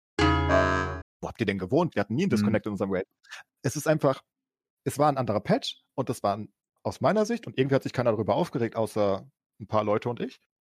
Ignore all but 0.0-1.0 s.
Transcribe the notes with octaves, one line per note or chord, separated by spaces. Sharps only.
E2 C#3 D#4 G#4
F#2 D#5 E5